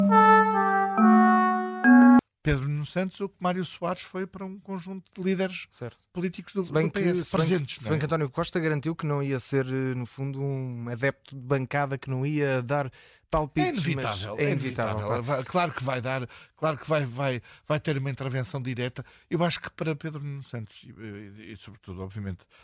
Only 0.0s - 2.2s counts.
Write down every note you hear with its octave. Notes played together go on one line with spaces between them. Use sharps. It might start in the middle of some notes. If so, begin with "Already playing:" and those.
Already playing: G3
A4
G4
A3 F#4
B3 C#4
B3